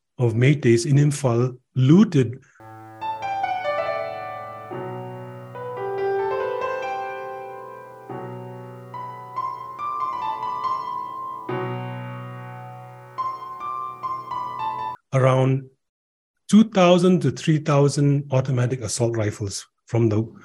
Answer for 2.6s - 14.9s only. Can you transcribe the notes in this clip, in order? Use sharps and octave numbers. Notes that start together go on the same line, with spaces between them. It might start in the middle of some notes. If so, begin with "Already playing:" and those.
Already playing: A2
A5
G5
F#5
D5
E5
D5
B2 F#3
B4
G4
G4
A4
C5
B4
C5
G5
B2 F#3
B5
C6
D6
C6
B5
A5
B5
C6
B2 F#3
C6
D6
C6
B5
A5
A5